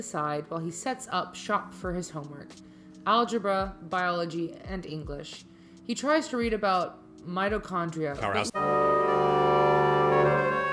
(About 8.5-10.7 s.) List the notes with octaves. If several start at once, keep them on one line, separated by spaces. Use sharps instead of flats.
D2 D3 G3 D#5
D5
C#5
C5
C5
C#5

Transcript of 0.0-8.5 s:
side while he sets up shop for his homework algebra, biology, and English. He tries to read about mitochondria, Powerhouse